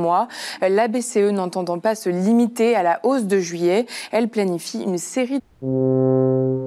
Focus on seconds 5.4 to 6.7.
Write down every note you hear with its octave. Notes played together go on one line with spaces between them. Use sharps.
C3